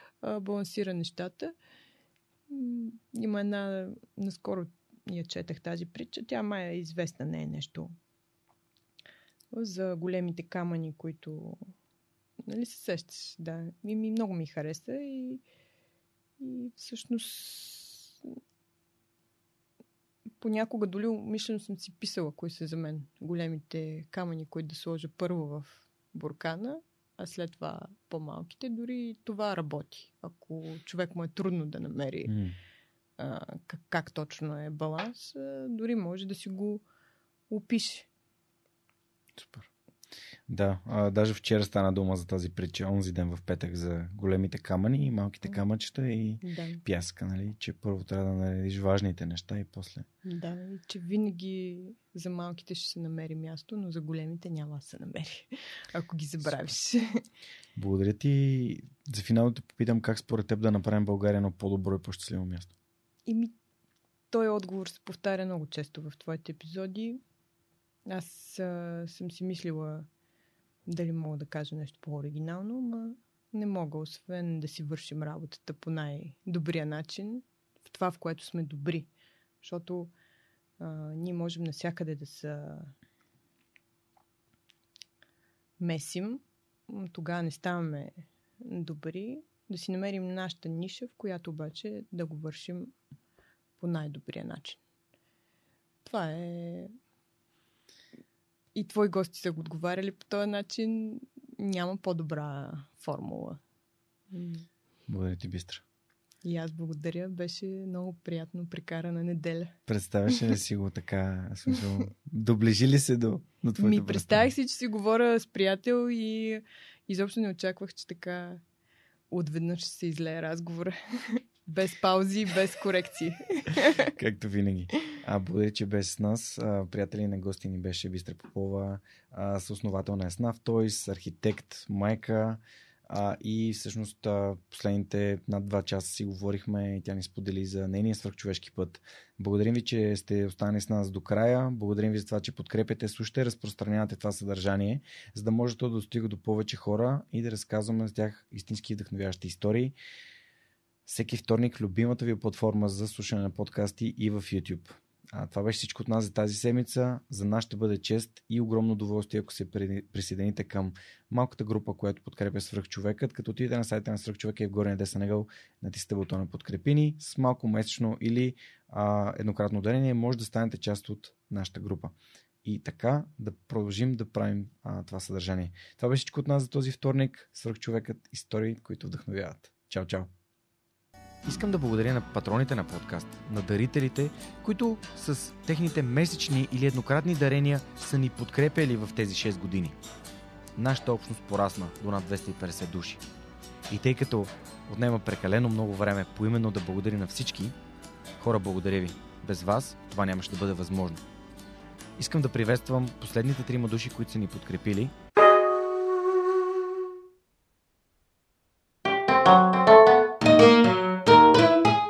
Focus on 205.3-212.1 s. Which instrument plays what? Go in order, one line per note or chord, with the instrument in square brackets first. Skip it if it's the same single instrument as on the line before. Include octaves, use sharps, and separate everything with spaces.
[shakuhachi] F#4 [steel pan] G#4 D#5
[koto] G4
C4
F#3
C4
A3
B3
[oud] D#2 D#5
A#3
F#3
D#2 A#4
E4 B4
G#4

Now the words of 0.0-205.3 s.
балансира нещата. Има една, наскоро я четах тази притча, тя май е известна, не е нещо за големите камъни, които нали се сещаш, да. И ми много ми хареса и, и всъщност понякога доли умишлено съм си писала кои са за мен големите камъни, които да сложа първо в буркана, а след това по-малките. Дори това работи. Ако човек му е трудно да намери mm. а, как, как точно е баланс, а, дори може да си го опише. Супер. Да, а, даже вчера стана дума за тази притча, онзи ден в петък за големите камъни и малките камъчета и да. пяска, нали? Че първо трябва да наредиш важните неща и после. Да, и че винаги за малките ще се намери място, но за големите няма да се намери, ако ги забравиш. Благодаря ти. За финал да попитам как според теб да направим България едно по-добро и по-щастливо място. И ми, той отговор се повтаря много често в твоите епизоди. Аз а, съм си мислила дали мога да кажа нещо по-оригинално, но не мога, освен да си вършим работата по най-добрия начин, в това, в което сме добри. Защото а, ние можем навсякъде да се месим, тогава не ставаме добри, да си намерим нашата ниша, в която обаче да го вършим по най-добрия начин. Това е и твои гости са го отговаряли по този начин, няма по-добра формула. Благодаря ти, Бистра. И аз благодаря. Беше много приятно прекарана неделя. Представяш ли си го така? Смисъл, доближи ли се до, до твоето Ми представих си, че си говоря с приятел и изобщо не очаквах, че така отведнъж ще се излее разговора. Без паузи, без корекции. Както винаги. А, благодаря, че с нас. Приятели на гости ни беше Бистра Попова, а, основател на Esnaf Toys, архитект, майка. А, и всъщност последните над два часа си говорихме и тя ни сподели за нейния свърхчовешки път. Благодарим ви, че сте останали с нас до края. Благодарим ви за това, че подкрепяте, слушате, разпространявате това съдържание, за да може то да достига до повече хора и да разказваме за тях истински вдъхновящи истории всеки вторник любимата ви платформа за слушане на подкасти и в YouTube. А, това беше всичко от нас за тази седмица. За нас ще бъде чест и огромно удоволствие, ако се присъедините към малката група, която подкрепя свръхчовекът. Като отидете на сайта на свръхчовека и в горния десен ъгъл натиснете бутона подкрепини с малко месечно или а, еднократно дарение, може да станете част от нашата група. И така да продължим да правим а, това съдържание. Това беше всичко от нас за този вторник. Свръхчовекът истории, които вдъхновяват. Чао, чао! Искам да благодаря на патроните на подкаст, на дарителите, които с техните месечни или еднократни дарения са ни подкрепяли в тези 6 години. Нашата общност порасна до над 250 души. И тъй като отнема прекалено много време поименно да благодаря на всички, хора благодаря ви. Без вас това нямаше да бъде възможно. Искам да приветствам последните трима души, които са ни подкрепили,